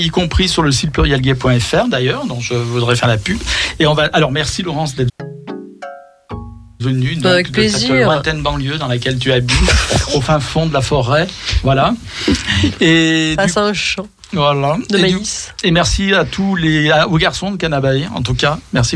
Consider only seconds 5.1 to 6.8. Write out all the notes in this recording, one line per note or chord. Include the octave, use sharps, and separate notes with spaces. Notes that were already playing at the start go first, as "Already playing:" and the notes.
C#3 E3 G#4
G3 A3 C#4 D#4 F#4 G#4
C#5 F5 F#5 E6 F6 G6
A1 E2 G#2 A#3 G#5 C#6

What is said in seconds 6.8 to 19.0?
venue donc, Avec de plaisir. Lointaine banlieue dans laquelle tu habites, au fin fond de la forêt. Voilà. Et du- Face à un champ voilà. de Et du- maïs. Et merci à tous les à- aux garçons de Canabaye, en tout cas. Merci